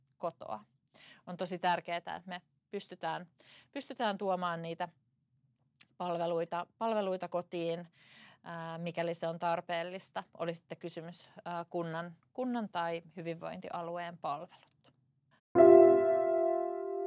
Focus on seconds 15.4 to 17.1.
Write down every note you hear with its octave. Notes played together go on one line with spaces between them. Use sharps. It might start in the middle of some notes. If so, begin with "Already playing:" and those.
F4 G4 E5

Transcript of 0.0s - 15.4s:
kotoa. On tosi tärkeää, että me pystytään, pystytään tuomaan niitä palveluita, palveluita kotiin, ää, mikäli se on tarpeellista. Oli sitten kysymys ää, kunnan, kunnan tai hyvinvointialueen palvelut.